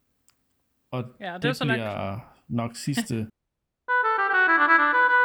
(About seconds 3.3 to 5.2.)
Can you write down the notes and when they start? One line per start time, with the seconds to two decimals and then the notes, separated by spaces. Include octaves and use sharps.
3.88 B4
4.04 A4
4.18 G4
4.29 G4
4.33 F#4
4.48 E4
4.58 D4
4.68 E4
4.78 D4
4.94 B4
5.09 B4